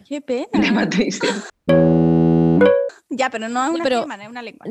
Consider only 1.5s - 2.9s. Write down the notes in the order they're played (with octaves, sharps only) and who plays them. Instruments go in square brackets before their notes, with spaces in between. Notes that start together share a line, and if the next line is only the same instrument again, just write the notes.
[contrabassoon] E2 [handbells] C#5
[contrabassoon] G2
[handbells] B4
C#5